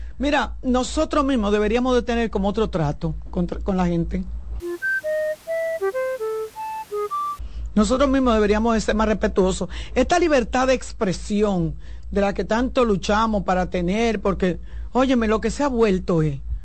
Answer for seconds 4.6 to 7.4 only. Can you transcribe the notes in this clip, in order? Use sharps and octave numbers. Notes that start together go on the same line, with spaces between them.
F4
G6
D#5
E5
G4
C5
A4
A5
G#4
D6